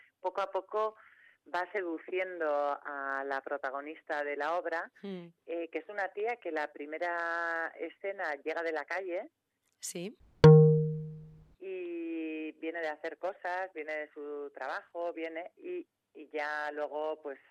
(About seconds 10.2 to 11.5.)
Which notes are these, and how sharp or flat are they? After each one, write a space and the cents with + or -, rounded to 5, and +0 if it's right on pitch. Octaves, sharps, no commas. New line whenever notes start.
D#3 +0 A#4 +0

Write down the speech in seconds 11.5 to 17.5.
y viene de hacer cosas, viene de su trabajo, viene y, y ya luego pues